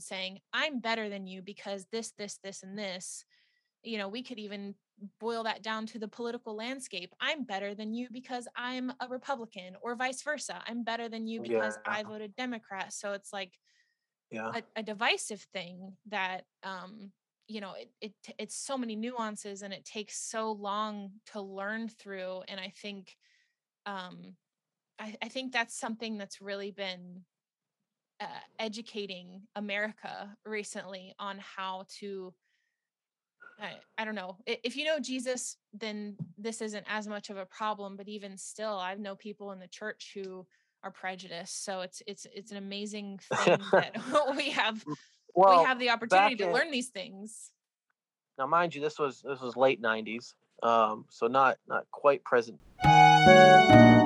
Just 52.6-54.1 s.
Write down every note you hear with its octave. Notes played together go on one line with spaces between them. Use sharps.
D#3 F#5 G#5
G3 A3 F#4 C#5
A#1 A#2 D4 D#4 D#5